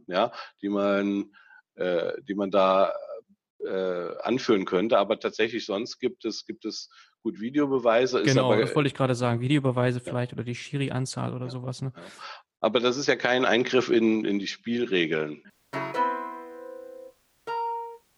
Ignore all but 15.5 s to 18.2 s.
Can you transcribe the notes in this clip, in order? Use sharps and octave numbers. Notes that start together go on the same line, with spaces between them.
C#3 F#3 A3 E4 G#4
B3 C4 E4 B4 C5
A#4 A#5